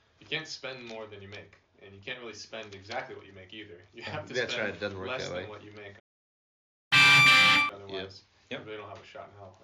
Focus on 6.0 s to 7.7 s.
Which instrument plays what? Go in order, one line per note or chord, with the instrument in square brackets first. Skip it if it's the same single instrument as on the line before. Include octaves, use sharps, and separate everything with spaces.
[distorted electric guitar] C#3 C5 [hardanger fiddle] D6
[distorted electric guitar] C4 D4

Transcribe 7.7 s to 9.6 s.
otherwise. Yep. You really don't have a shot in hell.